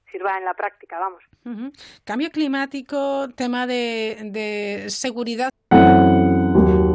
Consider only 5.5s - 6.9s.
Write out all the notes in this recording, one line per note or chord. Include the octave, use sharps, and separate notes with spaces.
F#2 E3 A3 C4 F#5
D#2 D#3 F#3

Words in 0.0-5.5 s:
sirva en la práctica, vamos. Cambio climático, tema de, seguridad